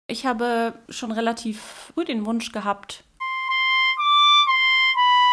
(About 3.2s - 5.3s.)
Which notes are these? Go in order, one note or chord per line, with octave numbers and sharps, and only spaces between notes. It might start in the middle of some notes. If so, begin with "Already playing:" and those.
Already playing: C6
C6
D6
C6
B5